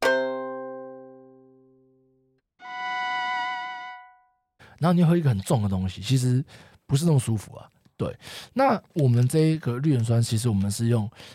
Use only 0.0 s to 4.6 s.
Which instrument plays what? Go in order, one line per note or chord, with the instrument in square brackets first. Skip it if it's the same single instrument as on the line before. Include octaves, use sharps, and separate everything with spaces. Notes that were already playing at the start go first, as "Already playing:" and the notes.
[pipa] C3 C5
[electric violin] F#5 B5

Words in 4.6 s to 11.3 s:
然后你喝一个很重的东西，其实不是那么舒服啊。对，那我们这一个绿原酸，其实我们是用